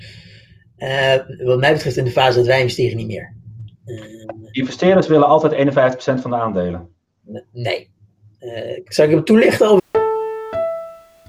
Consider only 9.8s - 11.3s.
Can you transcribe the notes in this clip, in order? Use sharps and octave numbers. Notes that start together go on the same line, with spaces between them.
A4
E5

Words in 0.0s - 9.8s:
wat mij betreft in de fase dat wij investeren niet meer. Investeerders willen altijd 51% van de aandelen. Nee. zal ik hem toelichten of.